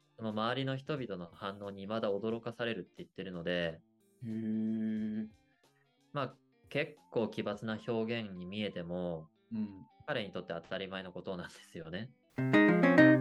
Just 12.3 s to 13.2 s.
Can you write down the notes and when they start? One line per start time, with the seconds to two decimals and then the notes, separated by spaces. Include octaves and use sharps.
12.38 C3
12.53 G#3 D#4
12.68 F3
12.83 C4 C#4
12.98 C3 D#4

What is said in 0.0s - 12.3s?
その周りの人々の反応に未だ驚かされるって言ってるのでへえ。まあ結構奇抜な表現に見えてもうん。彼にとって当たり前のことなんですよね。